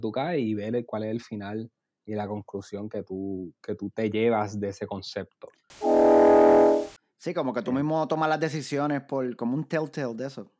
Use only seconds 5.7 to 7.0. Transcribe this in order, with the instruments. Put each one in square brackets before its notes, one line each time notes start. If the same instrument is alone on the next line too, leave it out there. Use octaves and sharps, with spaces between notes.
[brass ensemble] B3 D4 E4 G#4 D#5 G5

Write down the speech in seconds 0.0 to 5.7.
tú caes y ver cuál es el final y la conclusión que tú, que tú te llevas de ese concepto.